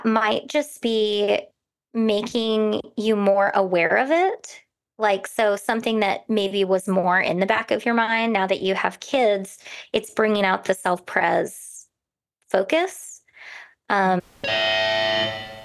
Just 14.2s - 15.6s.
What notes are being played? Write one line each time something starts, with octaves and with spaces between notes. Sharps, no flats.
C#5 E5